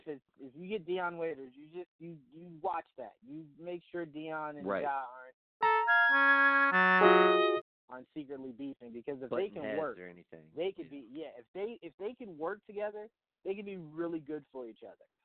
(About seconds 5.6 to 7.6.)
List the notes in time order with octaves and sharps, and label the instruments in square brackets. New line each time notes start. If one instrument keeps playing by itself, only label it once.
[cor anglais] A4 [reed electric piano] A#5
[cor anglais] F5 [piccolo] G#6
[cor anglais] C#4
[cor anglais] F#3 [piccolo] A6
[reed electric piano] F4 F#4 G#4 [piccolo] D#5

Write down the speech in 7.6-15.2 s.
aren't secretly beefing because if they can work, or anything. they could Yeah. be yeah. If they if they can work together, they could be really good for each other.